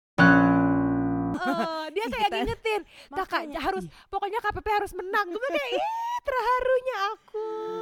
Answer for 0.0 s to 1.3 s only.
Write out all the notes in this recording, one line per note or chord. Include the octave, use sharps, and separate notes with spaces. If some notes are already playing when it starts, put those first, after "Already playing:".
A#1 C#4 F#6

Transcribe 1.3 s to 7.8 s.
Heeh, dia kayak Kita- ngingetin, kakak Makanya, harus, ih. pokoknya KPP harus menang. Gue kayak, ih terharunya aku.